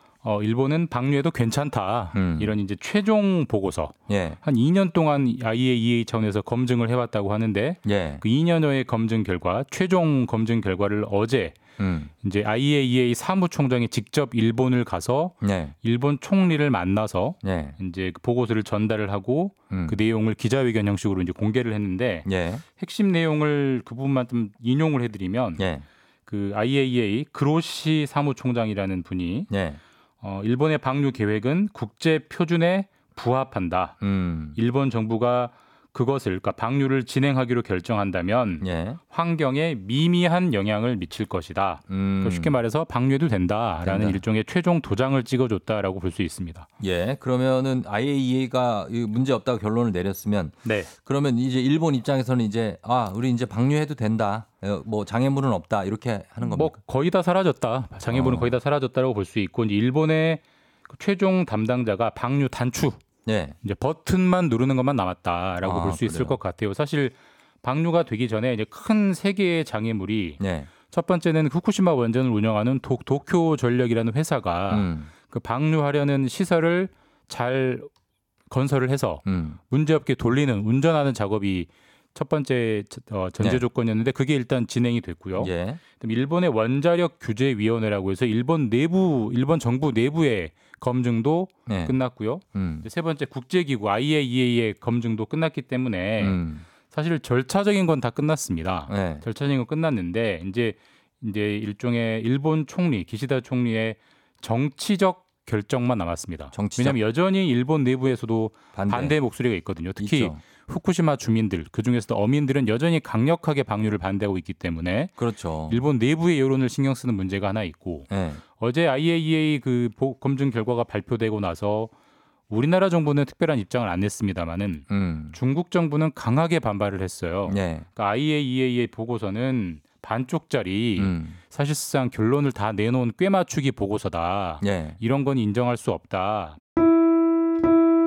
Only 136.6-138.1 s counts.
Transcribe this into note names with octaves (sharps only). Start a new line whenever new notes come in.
E4
E4